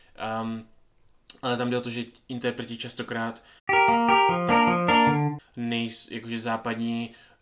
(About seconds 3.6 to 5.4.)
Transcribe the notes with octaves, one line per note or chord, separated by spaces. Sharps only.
G4 A#4
A#3
G4 A#4
F3
A#3 D4 A#4
F3
A#3 D4 A#4
D3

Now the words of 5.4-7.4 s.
nejs, jakože západní